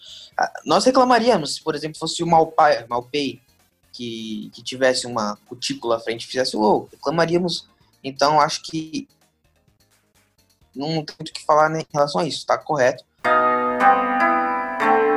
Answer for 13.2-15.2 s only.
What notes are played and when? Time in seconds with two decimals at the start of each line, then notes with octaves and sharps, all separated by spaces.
13.24 B2 D#4 D#5 F5
13.80 G3 B3 C4
14.20 E4
14.80 D3 A3 C4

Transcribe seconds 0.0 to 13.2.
Ah, nós reclamaríamos se, por exemplo, fosse o Malpai, Malpei que, que tivesse uma cutícula à frente e fizesse o gol. Reclamaríamos. Então, acho que não tem o que falar em relação a isso, tá correto.